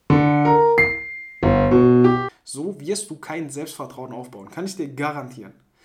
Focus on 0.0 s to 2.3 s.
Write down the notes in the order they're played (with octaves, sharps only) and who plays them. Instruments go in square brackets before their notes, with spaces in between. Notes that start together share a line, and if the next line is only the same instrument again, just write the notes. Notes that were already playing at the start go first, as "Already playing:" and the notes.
[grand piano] D3
A#4
C7
G1
B2
G4